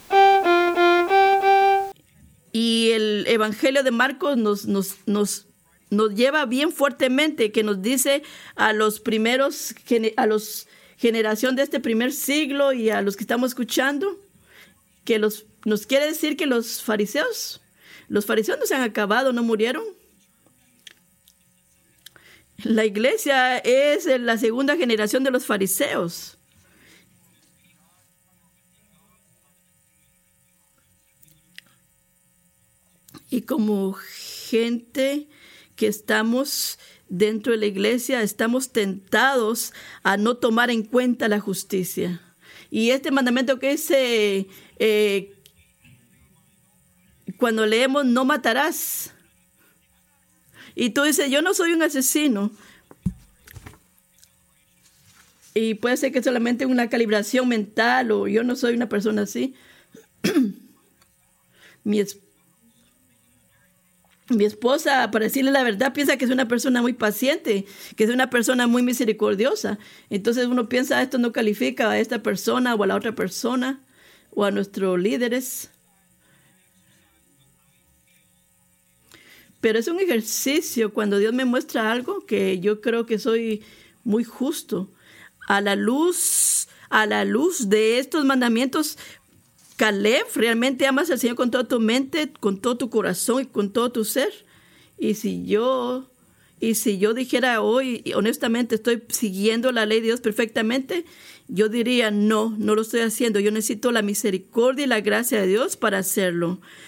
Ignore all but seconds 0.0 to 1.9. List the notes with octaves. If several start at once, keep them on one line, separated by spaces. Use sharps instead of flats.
G4
F4
F4
G4
G4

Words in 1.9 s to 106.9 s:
Y el Evangelio de Marcos nos, nos, nos, nos lleva bien fuertemente, que nos dice a los primeros, a los generación de este primer siglo y a los que estamos escuchando, que los, nos quiere decir que los fariseos, los fariseos no se han acabado, no murieron, la iglesia es la segunda generación de los fariseos. Y como gente que estamos dentro de la iglesia, estamos tentados a no tomar en cuenta la justicia. Y este mandamiento que dice, eh, cuando leemos, no matarás, y tú dices, yo no soy un asesino. Y puede ser que solamente una calibración mental o yo no soy una persona así. mi, mi esposa, para decirle la verdad, piensa que es una persona muy paciente, que es una persona muy misericordiosa. Entonces uno piensa, ah, esto no califica a esta persona o a la otra persona o a nuestros líderes. Pero es un ejercicio cuando Dios me muestra algo que yo creo que soy muy justo. A la luz, a la luz de estos mandamientos, Caleb, realmente amas al Señor con toda tu mente, con todo tu corazón y con todo tu ser. Y si yo, y si yo dijera hoy, honestamente, estoy siguiendo la ley de Dios perfectamente, yo diría, no, no lo estoy haciendo. Yo necesito la misericordia y la gracia de Dios para hacerlo.